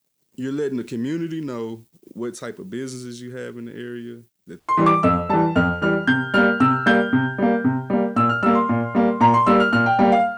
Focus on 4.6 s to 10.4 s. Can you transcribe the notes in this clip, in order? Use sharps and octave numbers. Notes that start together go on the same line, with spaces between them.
C6
E3 G3
D6
F2 E6
E3 G3 A5
F2 F6
E3 G3 F6
C3 G6
G3 A#3 F6
C3 E6
G3 A#3 G6
C3
G3 A#3
C3
G3 A#3
A#2 E6
F6
G3 A#3 E6
C6
A#2
G3 A#3
A#2 A#5
C6
G3 A#3 E6
F6
A#2 F6
G5
G3 A#3 G5
F5